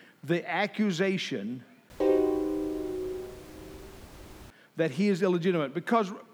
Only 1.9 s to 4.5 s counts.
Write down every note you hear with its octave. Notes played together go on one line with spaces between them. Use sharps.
D#4 F#4 G4 B4 C5